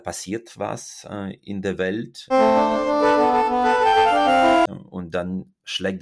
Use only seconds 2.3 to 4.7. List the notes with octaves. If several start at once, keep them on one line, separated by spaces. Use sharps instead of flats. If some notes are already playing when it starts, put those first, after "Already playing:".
Already playing: C4 C5
A3
D4
D4
D4
A4 B4
B3 A4
A4
B3
A4 B4
A4
G5
A4
F5
D4 G5
C4 F5
E4